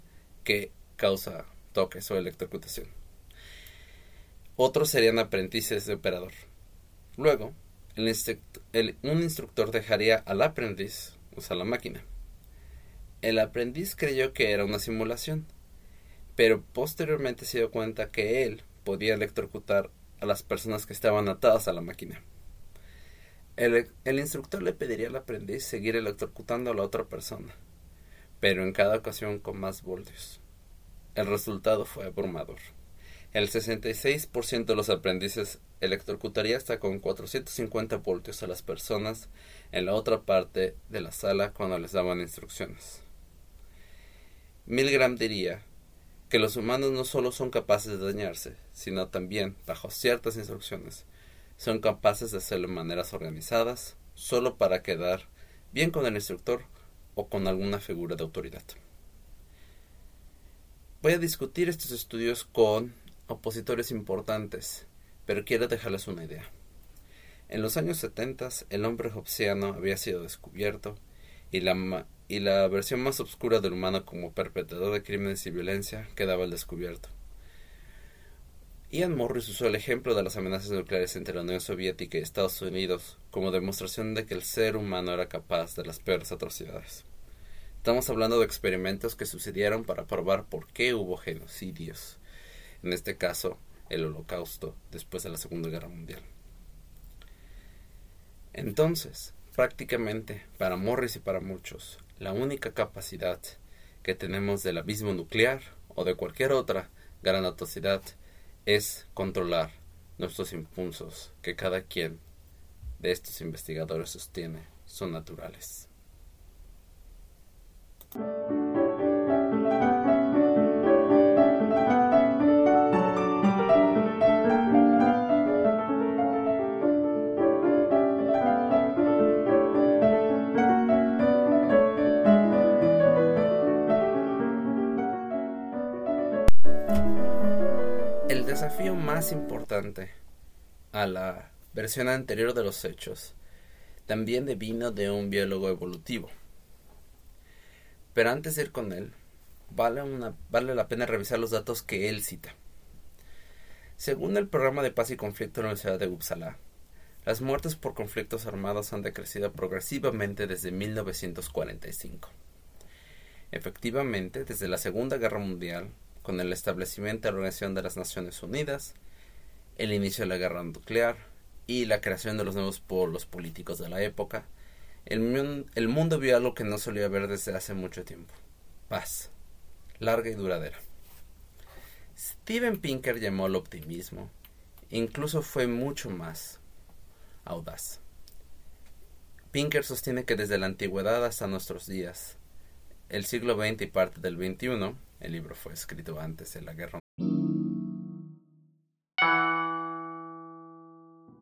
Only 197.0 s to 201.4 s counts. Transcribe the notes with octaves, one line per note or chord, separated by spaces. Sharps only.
D#3 F#3 A#3 C#4 D#4 E4
E3 F#5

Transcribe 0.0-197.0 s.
que causa toques o electrocutación. Otros serían aprendices de operador. Luego, un instructor dejaría al aprendiz usar la máquina. El aprendiz creyó que era una simulación, pero posteriormente se dio cuenta que él podía electrocutar a las personas que estaban atadas a la máquina. El, instructor le pediría al aprendiz seguir electrocutando a la otra persona, pero en cada ocasión con más voltios. El resultado fue abrumador. El 66% de los aprendices electrocutaría hasta con 450 voltios a las personas en la otra parte de la sala cuando les daban instrucciones. Milgram diría que los humanos no solo son capaces de dañarse, sino también, bajo ciertas instrucciones, son capaces de hacerlo de maneras organizadas, solo para quedar bien con el instructor o con alguna figura de autoridad. Voy a discutir estos estudios con opositores importantes, pero quiero dejarles una idea. En los años 70 el hombre hobbesiano había sido descubierto y la y la versión más oscura del humano como perpetrador de crímenes y violencia quedaba al descubierto. Ian Morris usó el ejemplo de las amenazas nucleares entre la Unión Soviética y Estados Unidos como demostración de que el ser humano era capaz de las peores atrocidades. Estamos hablando de experimentos que sucedieron para probar por qué hubo genocidios, en este caso el holocausto después de la Segunda Guerra Mundial. Entonces, prácticamente, para Morris y para muchos, la única capacidad que tenemos del abismo nuclear o de cualquier otra gran atrocidad es controlar nuestros impulsos que cada quien de estos investigadores sostiene son naturales. Desafío más importante a la versión anterior de los hechos también devino de un biólogo evolutivo. Pero antes de ir con él, vale, la pena revisar los datos que él cita. Según el programa de paz y conflicto de la Universidad de Uppsala, las muertes por conflictos armados han decrecido progresivamente desde 1945. Efectivamente, desde la Segunda Guerra Mundial, con el establecimiento de la Organización de las Naciones Unidas, el inicio de la guerra nuclear y la creación de los nuevos polos políticos de la época, el, el mundo vio algo que no solía ver desde hace mucho tiempo. Paz, larga y duradera. Steven Pinker llamó al optimismo, incluso fue mucho más audaz. Pinker sostiene que desde la antigüedad hasta nuestros días, el siglo XX y parte del XXI, el libro fue escrito antes de la guerra